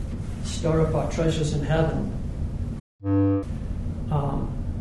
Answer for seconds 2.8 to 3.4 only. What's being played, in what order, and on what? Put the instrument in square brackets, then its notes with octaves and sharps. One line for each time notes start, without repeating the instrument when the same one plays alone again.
[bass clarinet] G2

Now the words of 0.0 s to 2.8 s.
store up our treasures in heaven.